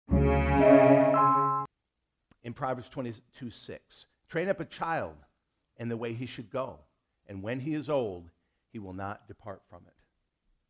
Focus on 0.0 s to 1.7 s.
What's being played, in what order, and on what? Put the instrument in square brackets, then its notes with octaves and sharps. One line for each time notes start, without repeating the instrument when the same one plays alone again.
[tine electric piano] D2 F#3 [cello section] C#3
[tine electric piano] C#4 D#5 E5
G#5 C6 E6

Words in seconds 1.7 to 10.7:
In Proverbs 22, 6, train up a child in the way he should go, and when he is old, he will not depart from it.